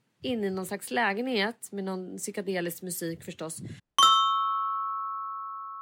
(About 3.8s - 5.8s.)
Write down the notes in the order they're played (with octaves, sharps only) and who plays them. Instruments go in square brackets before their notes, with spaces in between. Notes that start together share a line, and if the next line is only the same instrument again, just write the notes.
[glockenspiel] C#6 E6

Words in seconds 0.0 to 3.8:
in i någon slags lägenhet med någon psykedelisk musik förstås.